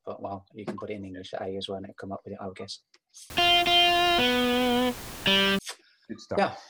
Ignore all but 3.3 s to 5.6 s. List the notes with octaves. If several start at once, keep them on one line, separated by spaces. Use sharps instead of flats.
F4
F4
B3
G3